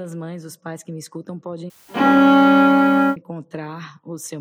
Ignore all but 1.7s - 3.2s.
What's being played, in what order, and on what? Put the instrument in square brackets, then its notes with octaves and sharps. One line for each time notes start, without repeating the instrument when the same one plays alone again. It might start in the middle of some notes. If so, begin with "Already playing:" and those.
[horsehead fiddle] G3 C#4